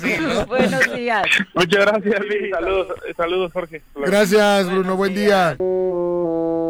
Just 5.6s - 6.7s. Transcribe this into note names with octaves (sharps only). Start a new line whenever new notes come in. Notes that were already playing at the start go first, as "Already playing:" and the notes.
Already playing: F#3
F3
E3